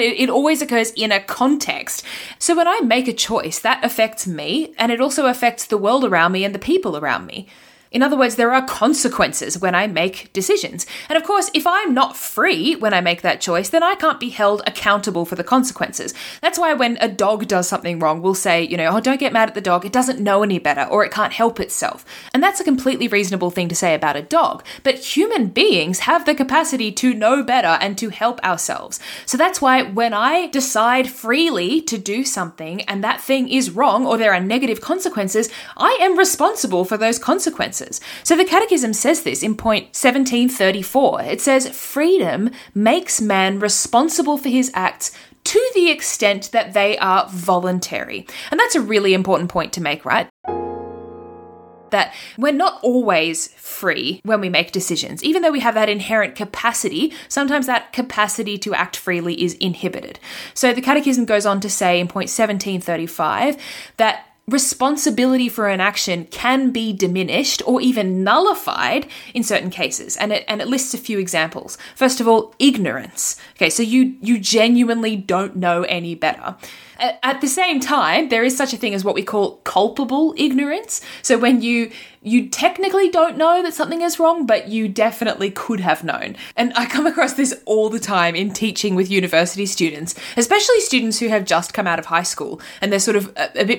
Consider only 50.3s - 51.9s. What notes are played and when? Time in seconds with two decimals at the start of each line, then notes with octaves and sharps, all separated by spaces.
50.44 F#5
50.47 F2 F3 A#3 F4 G#4 G#5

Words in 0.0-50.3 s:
It, it always occurs in a context. So when I make a choice, that affects me and it also affects the world around me and the people around me. In other words, there are consequences when I make decisions. And of course, if I'm not free when I make that choice, then I can't be held accountable for the consequences. That's why when a dog does something wrong, we'll say, you know, oh, don't get mad at the dog. It doesn't know any better or it can't help itself. And that's a completely reasonable thing to say about a dog. But human beings have the capacity to know better and to help ourselves. So that's why when I decide freely to do something and that thing is wrong or there are negative consequences, I am responsible for those consequences. So the Catechism says this in point 1734. It says, Freedom makes man responsible for his acts to the extent that they are voluntary. And that's a really important point to make, right?